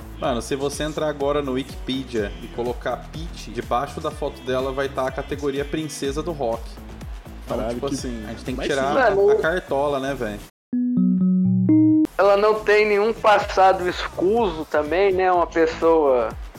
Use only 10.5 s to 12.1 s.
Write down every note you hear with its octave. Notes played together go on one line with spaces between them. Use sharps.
B3
F#3
F#3
A#2
D#4